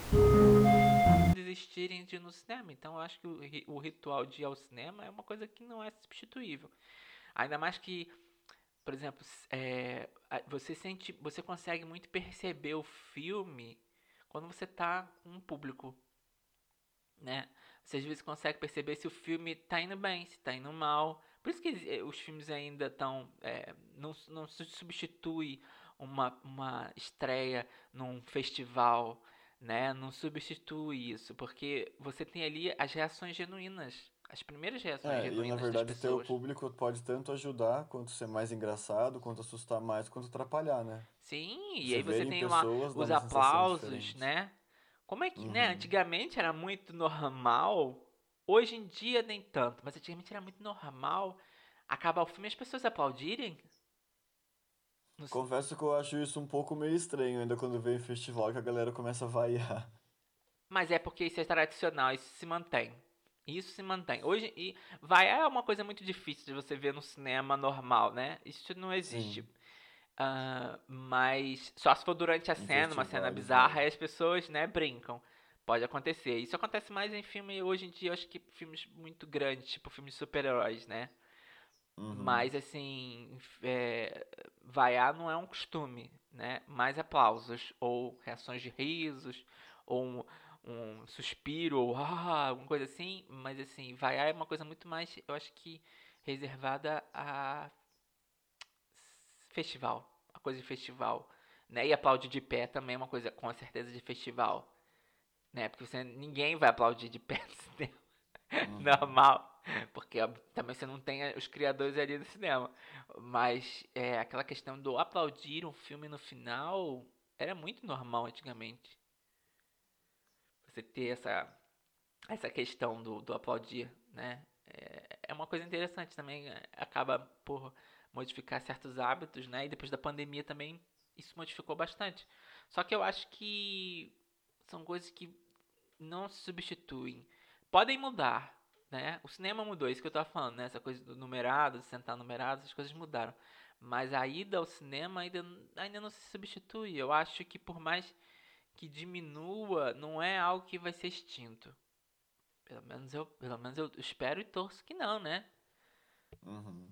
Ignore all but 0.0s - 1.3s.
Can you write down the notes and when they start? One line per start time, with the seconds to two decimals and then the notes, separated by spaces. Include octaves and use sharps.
0.12 C2 G2 G#4
0.30 C3 G#3
0.63 F5
1.06 F2 E3